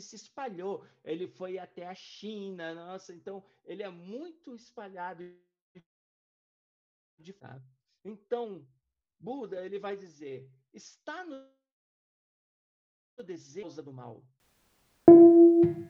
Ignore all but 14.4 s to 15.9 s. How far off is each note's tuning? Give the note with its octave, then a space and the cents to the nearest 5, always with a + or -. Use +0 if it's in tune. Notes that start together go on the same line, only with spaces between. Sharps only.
E4 +45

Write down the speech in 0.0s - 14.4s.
se espalhou, ele foi até a China, nossa, então ele é muito espalhado. De... Então, Buda ele vai dizer: está no desejo do mal,